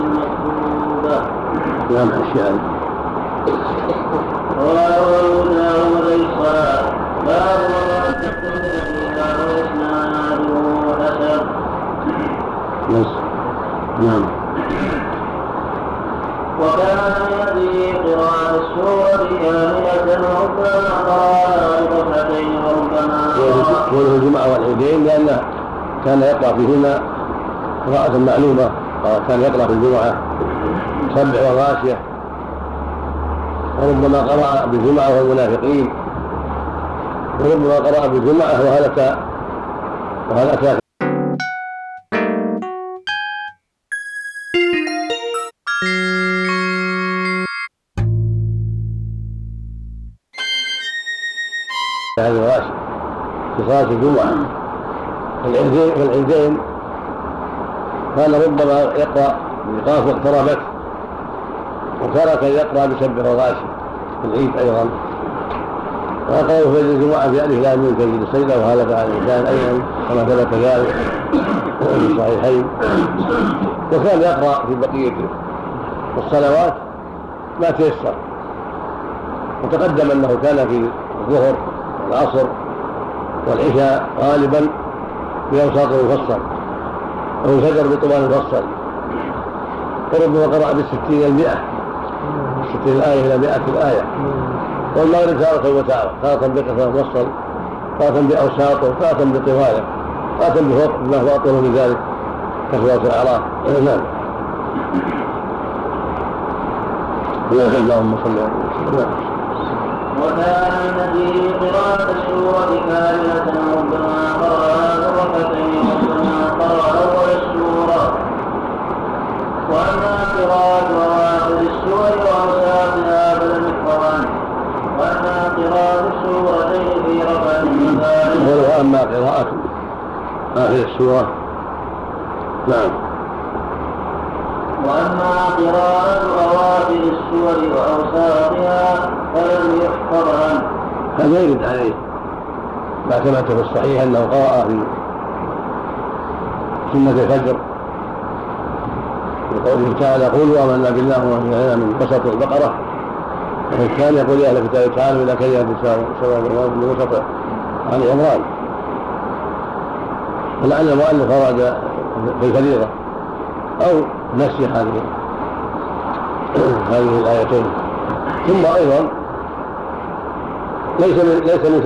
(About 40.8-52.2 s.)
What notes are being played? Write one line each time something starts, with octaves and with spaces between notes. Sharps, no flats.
D3 F#3 B3 C4
F#5
G3 A3 A#3 D#4
F#4
G#5 G6
G#6
F4
D#4
F5
A#4
E6
D6 F6 G#6
F#3 A#6 C7
C#6 A#6 C#7
C7
A1 F4
G6 C7
A#6
B5 C6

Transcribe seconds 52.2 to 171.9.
هذه الغاشية في صلاة الجمعة العيدين كان ربما يقرأ بقاف واقتربت وترك يقرأ بسبح وغاشي في العيد أيضا. ويقرأ في الجمعة في ألف لام من سيد السيدة وهذا على الإنسان أيضا كما ثبت ذلك. في الصحيحين. وكان يقرأ في بقية الصلوات ما تيسر. وتقدم أنه كان في الظهر والعصر والعشاء غالبا في أوساط المفصل. أو الفجر بطوال مفصل وربما قرأ بالستين المئة. ستين الآية إلى مئة الآية والمغرب تارة وتارة. تارة بقصر مفصل تارة بأوساطه تارة بطواله بفوق ما هو أطول من ذلك. كسورة الأعراف نعم. اللهم صل على وسلم وكان النبي قراءة السورة كاملة ربما قرأ مرتين ربما قرأ أول السورة وأما قراءة أواخر السور وأوساطها فلم يحفظ وأما قراءة السورتين في ركعة ولو أما قراءة آخر السورة. نعم. وأما قراءة أواخر السور وأوساطها فلم يحفظ عنه. هذا يرد عليه. ما ثبت في الصحيح أنه قرأ في سنة الفجر. بقوله تعالى قولوا آمنا بالله وما من وسط البقرة. وفي الثاني يقول يا أهل الكتاب تعالوا إلى كلمة سواء من وسط آل عمران. ولعل المؤلف أراد في الفريضة أو نسخ هذه هذه الآيتين. ثم أيضا ليس من ليس من